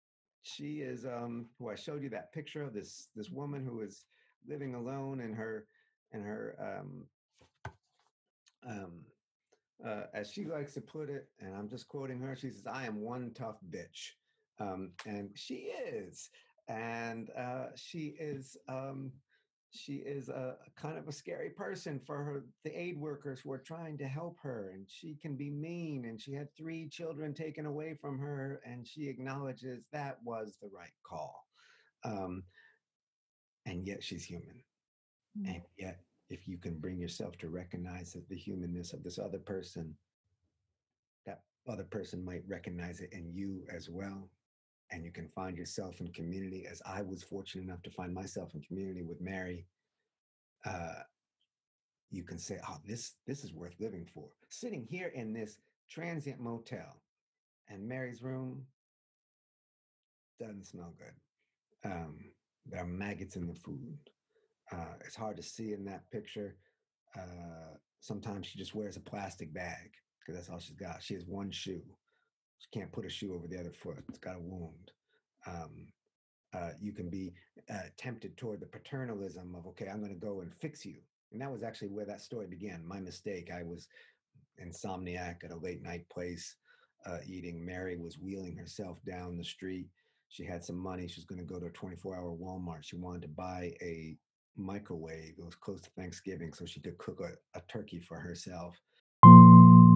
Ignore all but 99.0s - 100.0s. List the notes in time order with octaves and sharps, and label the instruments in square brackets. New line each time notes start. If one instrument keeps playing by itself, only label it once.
[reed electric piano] A#2 F3 A#3 C6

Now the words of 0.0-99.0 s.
she is um who I showed you that picture of this this woman who is living alone in her in her um um uh, as she likes to put it, and I'm just quoting her, she says, I am one tough bitch. Um, and she is. And uh, she is. Um, she is a, a, kind of a scary person for her the aid workers who are trying to help her and she can be mean and she had three children taken away from her and she acknowledges that was the right call um, and yet she's human mm-hmm. and yet if you can bring yourself to recognize the humanness of this other person, that other person might recognize it in you as well. And you can find yourself in community, as I was fortunate enough to find myself in community with Mary. Uh, you can say, "Oh, this this is worth living for." Sitting here in this transient motel, and Mary's room doesn't smell good. Um, there are maggots in the food. Uh, it's hard to see in that picture. Uh, sometimes she just wears a plastic bag because that's all she's got. She has one shoe. She can't put a shoe over the other foot. It's got a wound. Um, uh, you can be uh, tempted toward the paternalism of, okay, I'm going to go and fix you. And that was actually where that story began. My mistake. I was insomniac at a late night place uh, eating. Mary was wheeling herself down the street. She had some money. She was going to go to a 24 hour Walmart. She wanted to buy a microwave. It was close to Thanksgiving, so she could cook a, a turkey for herself.